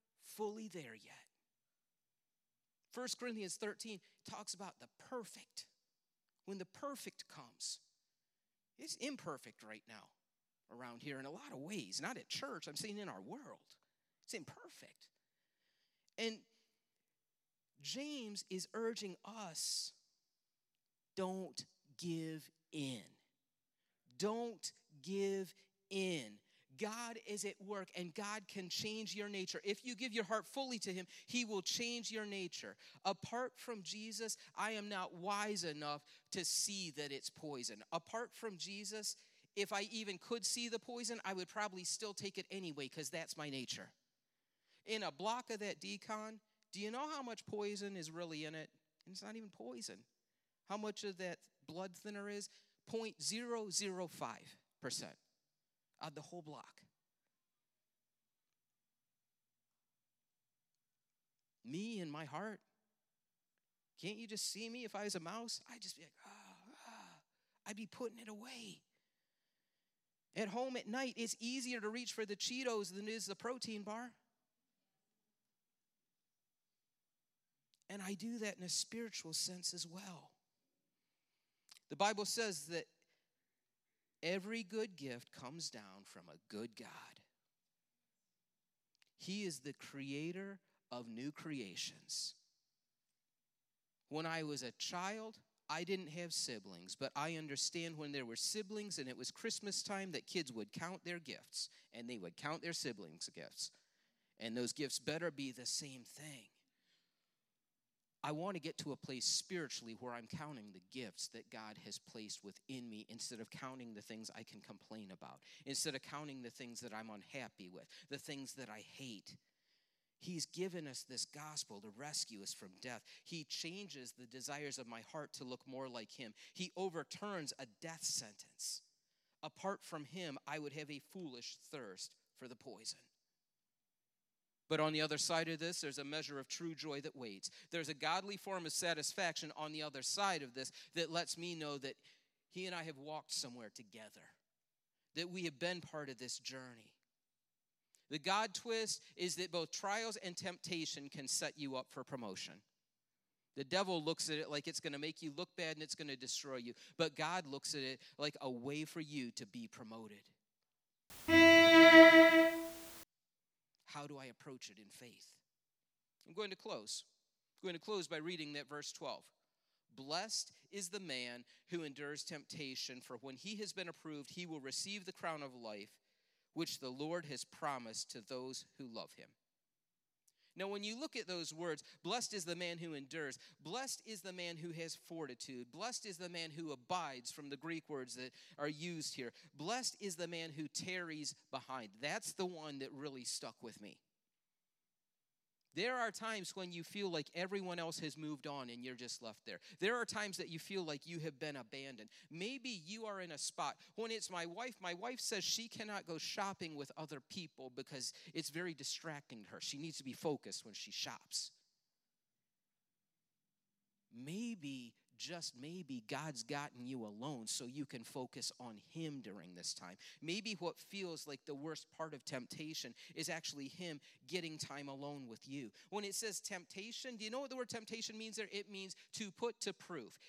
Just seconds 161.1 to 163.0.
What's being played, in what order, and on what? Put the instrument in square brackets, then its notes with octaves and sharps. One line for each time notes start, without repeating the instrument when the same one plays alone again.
[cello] E4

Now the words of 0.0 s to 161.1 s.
fully there yet. 1 Corinthians 13 talks about the perfect when the perfect comes. It's imperfect right now around here in a lot of ways. Not at church, I'm saying in our world. It's imperfect. And James is urging us don't give in. Don't give in. God is at work and God can change your nature. If you give your heart fully to Him, He will change your nature. Apart from Jesus, I am not wise enough to see that it's poison. Apart from Jesus, if I even could see the poison, I would probably still take it anyway because that's my nature. In a block of that d-CON, do you know how much poison is really in it? And it's not even poison. How much of that blood thinner is? 0.005% of the whole block. Me and my heart. Can't you just see me if I was a mouse? I'd just be like, ah, oh, oh. I'd be putting it away. At home at night, it's easier to reach for the Cheetos than it is the protein bar. And I do that in a spiritual sense as well. The Bible says that Every good gift comes down from a good God. He is the creator of new creations. When I was a child, I didn't have siblings, but I understand when there were siblings and it was Christmas time that kids would count their gifts and they would count their siblings' gifts. And those gifts better be the same thing. I want to get to a place spiritually where I'm counting the gifts that God has placed within me instead of counting the things I can complain about, instead of counting the things that I'm unhappy with, the things that I hate. He's given us this gospel to rescue us from death. He changes the desires of my heart to look more like Him. He overturns a death sentence. Apart from Him, I would have a foolish thirst for the poison. But on the other side of this, there's a measure of true joy that waits. There's a godly form of satisfaction on the other side of this that lets me know that he and I have walked somewhere together, that we have been part of this journey. The God twist is that both trials and temptation can set you up for promotion. The devil looks at it like it's going to make you look bad and it's going to destroy you. But God looks at it like a way for you to be promoted.